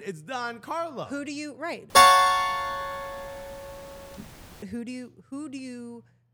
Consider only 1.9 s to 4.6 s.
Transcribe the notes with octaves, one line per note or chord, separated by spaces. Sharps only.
C#5 F5 F#5 A5 A#5 C#6